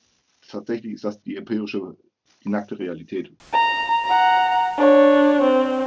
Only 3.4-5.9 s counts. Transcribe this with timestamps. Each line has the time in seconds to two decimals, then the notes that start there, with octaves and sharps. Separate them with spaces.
3.53 A#5
4.05 F#5 A#5
4.77 D4 C#5
5.42 C4